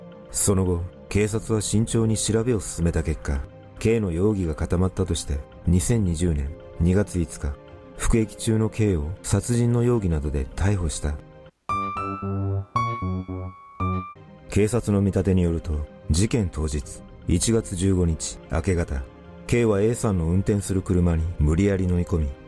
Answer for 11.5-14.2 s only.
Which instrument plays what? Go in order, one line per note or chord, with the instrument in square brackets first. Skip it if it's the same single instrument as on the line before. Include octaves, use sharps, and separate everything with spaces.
[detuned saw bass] G2 [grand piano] D6
[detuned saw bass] G2 [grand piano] E6
[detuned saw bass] G2
[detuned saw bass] A#2 [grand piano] C#6
[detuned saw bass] F#2
F#2
[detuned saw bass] F#2 [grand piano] D6